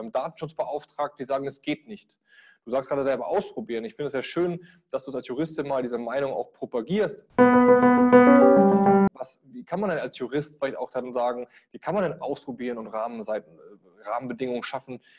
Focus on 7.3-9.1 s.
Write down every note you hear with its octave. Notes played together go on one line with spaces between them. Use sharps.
B3
B4
B3
B3
B3
B3
C#4
G4
G3
G3
G3